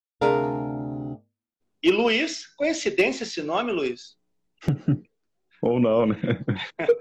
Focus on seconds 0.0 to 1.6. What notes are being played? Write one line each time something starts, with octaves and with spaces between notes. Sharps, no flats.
D2 C3 D4 G#4 A#4 F5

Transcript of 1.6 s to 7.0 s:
E Luiz, coincidência esse nome, Luiz? Ou não, né?